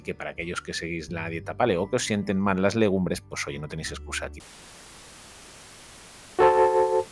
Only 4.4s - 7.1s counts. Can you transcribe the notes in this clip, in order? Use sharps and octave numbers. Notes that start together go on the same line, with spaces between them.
F#4 A4 C5 A5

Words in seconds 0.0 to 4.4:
que para aquellos que seguís la dieta paleo o que os sienten mal las legumbres, pues oye, no tenéis excusa, aquí